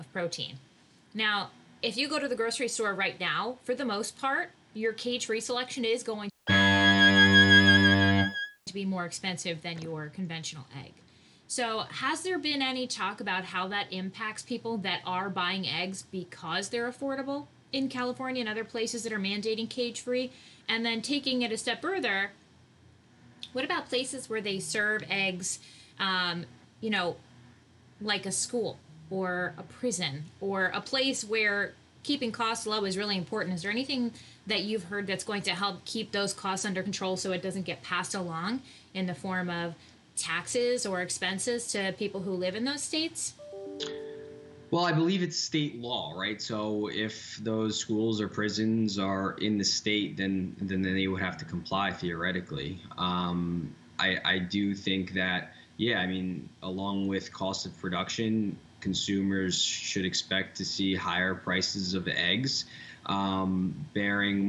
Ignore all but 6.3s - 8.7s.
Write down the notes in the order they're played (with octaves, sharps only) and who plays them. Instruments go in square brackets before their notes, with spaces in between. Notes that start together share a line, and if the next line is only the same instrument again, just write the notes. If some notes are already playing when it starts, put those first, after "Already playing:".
[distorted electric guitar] G2 [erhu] G#6